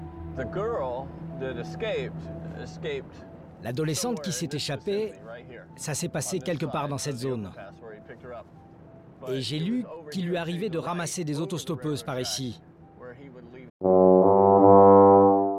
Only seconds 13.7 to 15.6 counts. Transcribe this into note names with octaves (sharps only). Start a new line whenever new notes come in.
F#2
G2
G2